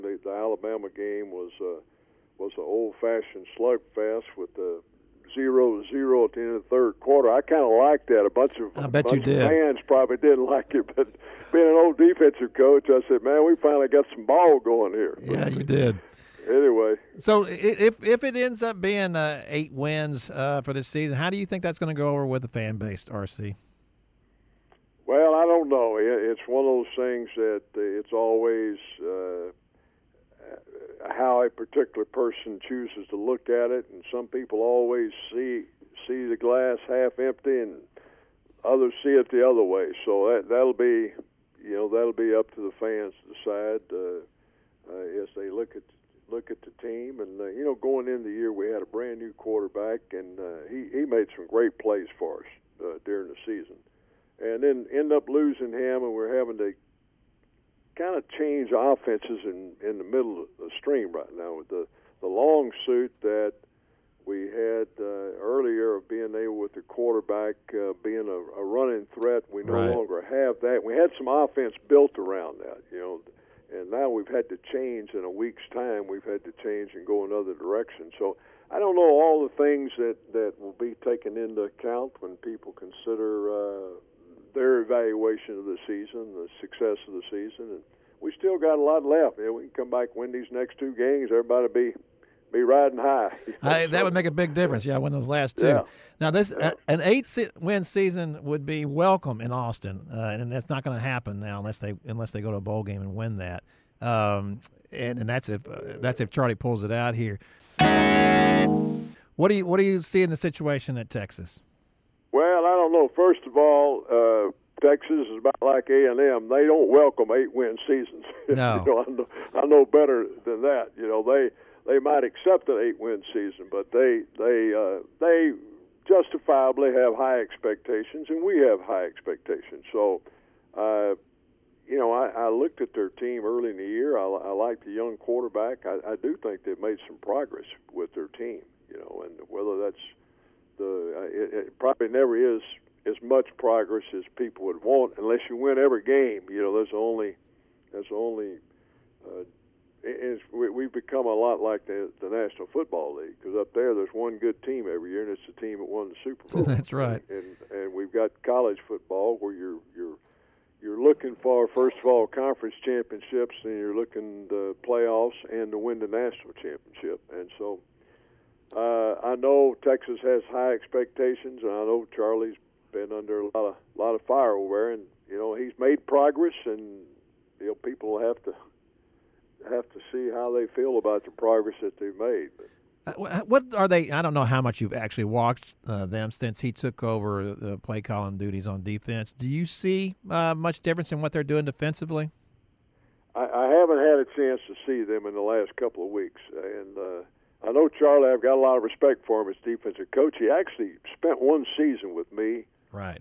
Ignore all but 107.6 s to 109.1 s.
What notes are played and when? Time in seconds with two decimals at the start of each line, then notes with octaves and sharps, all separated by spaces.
107.81 D#2 D#3 G#3 A#3 C#4 D#4 F#4 F#5